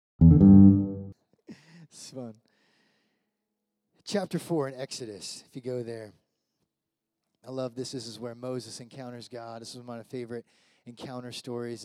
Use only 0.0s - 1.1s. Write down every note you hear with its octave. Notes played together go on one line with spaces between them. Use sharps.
E2
D3
G2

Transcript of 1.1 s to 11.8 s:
it's fun. Chapter 4 in Exodus, if you go there. I love this. This is where Moses encounters God. This is one of my favorite encounter stories.